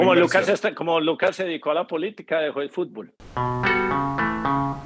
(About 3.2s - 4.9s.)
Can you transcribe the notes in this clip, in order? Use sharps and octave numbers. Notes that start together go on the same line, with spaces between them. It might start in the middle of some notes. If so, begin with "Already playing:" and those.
B2
G3 B3 F#4 A4
C#3
E3 A3
C#3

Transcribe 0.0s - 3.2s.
Como, Lucas está, como Lucas se dedicó a la política, dejó el fútbol.